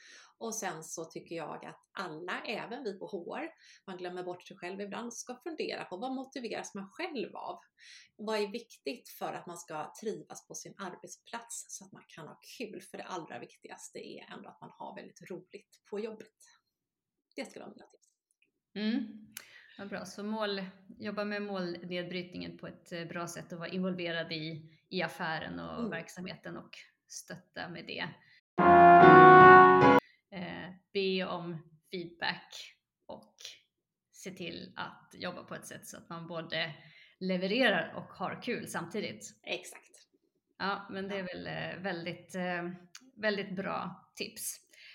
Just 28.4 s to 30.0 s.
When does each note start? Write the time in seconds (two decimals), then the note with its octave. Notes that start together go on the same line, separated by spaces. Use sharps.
28.59 F2 F3 G#3 C#4 F4
29.00 F#2 D#3 F#3 B3 F4 F#4
29.40 F#2 C#3 F#3
29.81 C#3 G#3 C#4 G#4 B4